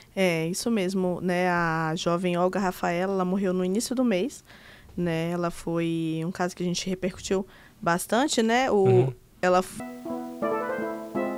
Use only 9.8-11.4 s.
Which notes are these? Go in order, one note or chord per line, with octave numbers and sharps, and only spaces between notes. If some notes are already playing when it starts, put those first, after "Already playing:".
Already playing: B3 E5
B3 E4
A3 E4 D5
A4
B4
C5
A3 E4
G#3 C4 F4 E5